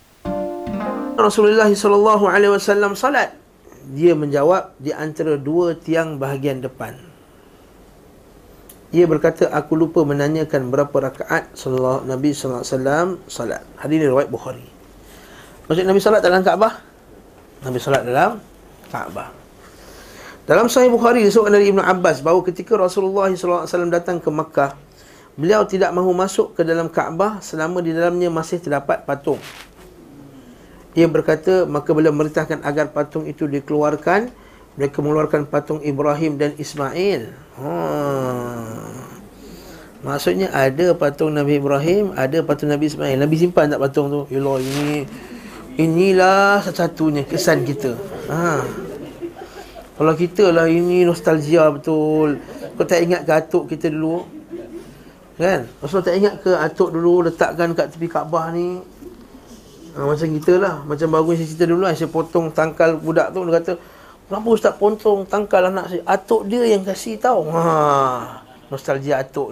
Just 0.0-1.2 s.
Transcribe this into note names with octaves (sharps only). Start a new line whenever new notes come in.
G3 D4 F4
G#3
G3 A#3
G#3
C4
D4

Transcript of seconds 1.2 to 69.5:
Rasulullah sallallahu alaihi wasallam salat? Dia menjawab di antara dua tiang bahagian depan. Ia berkata aku lupa menanyakan berapa rakaat sallallahu Nabi sallallahu alaihi wasallam salat. Hadis ini riwayat Bukhari. Maksud Nabi salat dalam Kaabah? Nabi salat dalam Kaabah. Dalam Sahih Bukhari disebutkan dari Ibnu Abbas bahawa ketika Rasulullah sallallahu alaihi wasallam datang ke Makkah, beliau tidak mahu masuk ke dalam Kaabah selama di dalamnya masih terdapat patung. Ia berkata maka beliau merintahkan agar patung itu dikeluarkan. Mereka mengeluarkan patung Ibrahim dan Ismail. Ha. maksudnya ada patung Nabi Ibrahim ada patung Nabi Ismail. Nabi simpan tak patung tu? Yalah ini inilah satu-satunya kesan kita. Ha. kalau kita lah ini nostalgia betul. Kau tak ingat ke atuk kita dulu kan? Rasulullah tak ingat ke atuk dulu letakkan kat tepi Kaabah ni? Ha, Macam kita lah. Macam baru saya cerita dulu lah. Saya potong tangkal budak tu. Dia kata Kenapa ustaz potong tangkal anak saya? Atuk dia yang kasih tahu ha, Nostalgia atuk